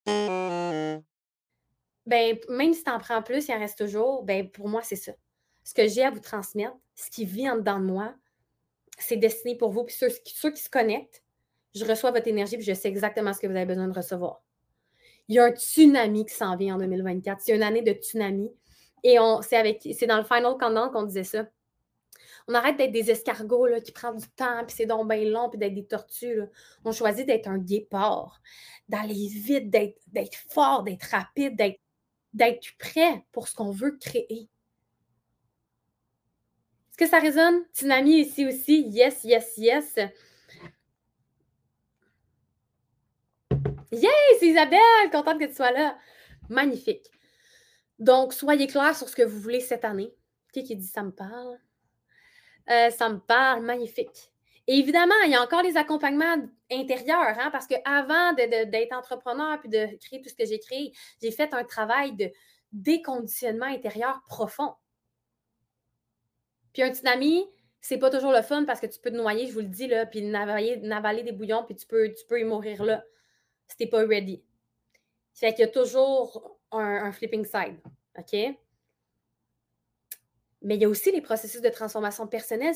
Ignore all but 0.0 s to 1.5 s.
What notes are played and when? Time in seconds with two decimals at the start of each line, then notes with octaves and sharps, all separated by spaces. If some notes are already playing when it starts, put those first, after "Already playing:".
0.07 G#3
0.28 F#3
0.49 F3
0.71 D#3